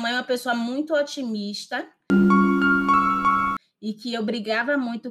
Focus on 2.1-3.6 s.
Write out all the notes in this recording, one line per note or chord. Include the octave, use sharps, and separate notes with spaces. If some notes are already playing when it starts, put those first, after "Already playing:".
Already playing: G3 C#4 F4 F6
C#6
F6
C#6
E6
C#6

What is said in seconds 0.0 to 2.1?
mãe é uma pessoa muito otimista